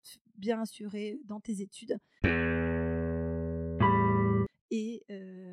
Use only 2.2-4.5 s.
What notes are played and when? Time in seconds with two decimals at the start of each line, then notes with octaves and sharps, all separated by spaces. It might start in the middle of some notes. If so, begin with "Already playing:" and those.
2.24 E2
3.80 A2 G3 B5